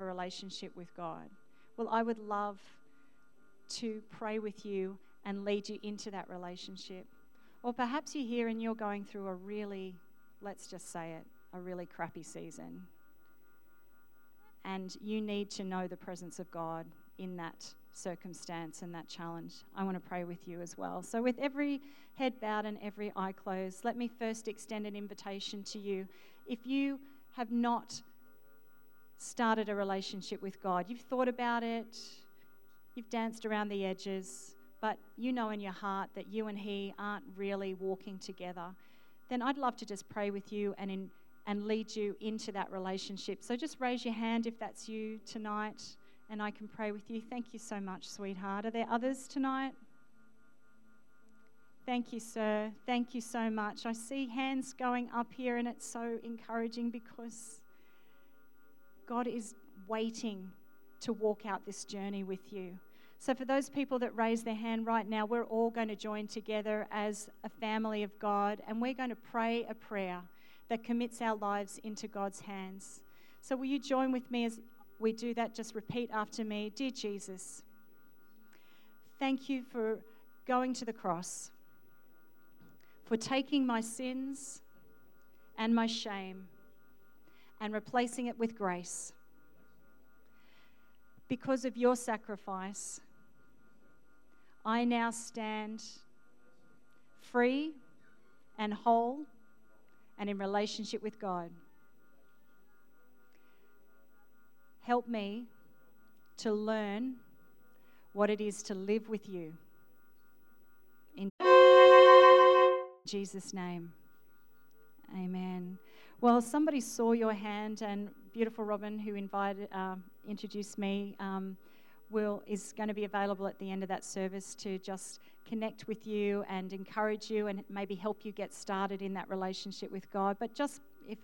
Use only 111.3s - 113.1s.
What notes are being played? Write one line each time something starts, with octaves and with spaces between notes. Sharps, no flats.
F#4 C5